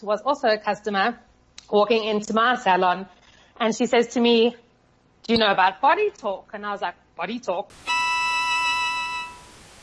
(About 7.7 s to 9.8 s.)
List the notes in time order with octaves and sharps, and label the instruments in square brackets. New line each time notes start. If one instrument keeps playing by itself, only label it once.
[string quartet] B5 E6